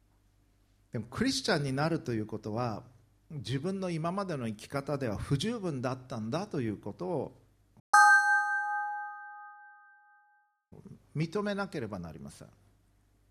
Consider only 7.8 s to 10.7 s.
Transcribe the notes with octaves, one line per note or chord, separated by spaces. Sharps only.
G#5 D#6 G6